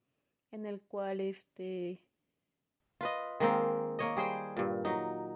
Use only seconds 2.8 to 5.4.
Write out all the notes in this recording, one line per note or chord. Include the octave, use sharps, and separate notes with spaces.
F4 B4 D#5
D#3 G#3 A#3 C4
A#3 C#5 D#5
G3 G#4 C5 G5
G2 A#2
F#3 D#4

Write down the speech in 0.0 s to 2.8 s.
en el cual este